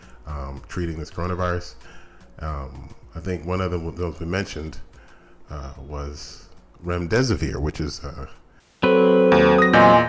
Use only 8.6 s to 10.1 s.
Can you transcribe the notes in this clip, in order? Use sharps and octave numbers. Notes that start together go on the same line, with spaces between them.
F#3 C4 A4 B4 C5
D#2
D#6 A#6
E2 A#2 D#5 G#5 C6 G6